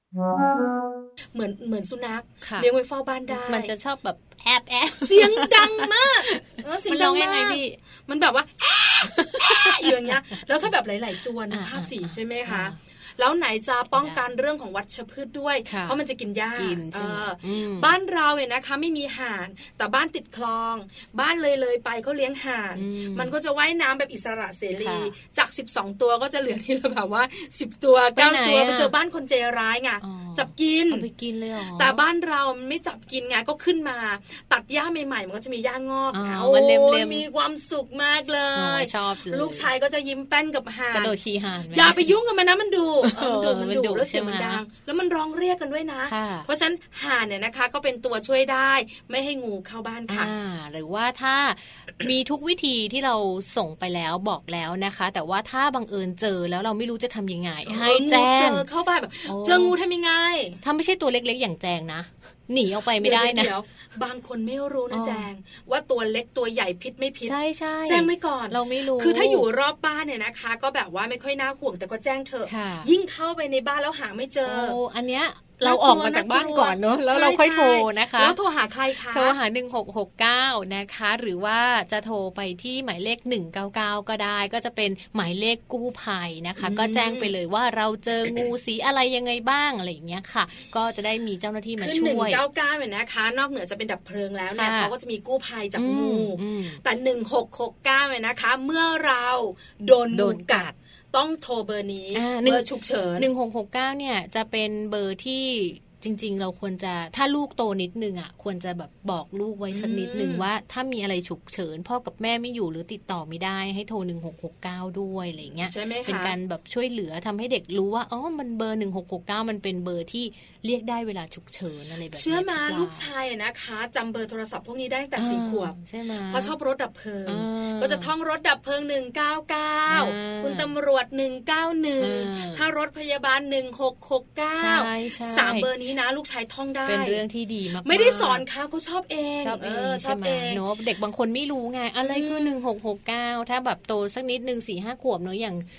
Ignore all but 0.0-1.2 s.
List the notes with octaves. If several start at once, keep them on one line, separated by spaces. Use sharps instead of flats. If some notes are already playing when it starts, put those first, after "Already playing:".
F#3
C#4
B3